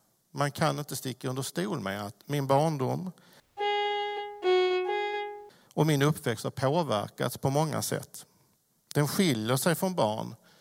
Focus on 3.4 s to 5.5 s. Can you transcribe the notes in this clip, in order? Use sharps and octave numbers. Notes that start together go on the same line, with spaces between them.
G#4
F#4
G#4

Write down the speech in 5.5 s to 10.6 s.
och min uppväxt har påverkats på många sätt. Den skiljer sig från barn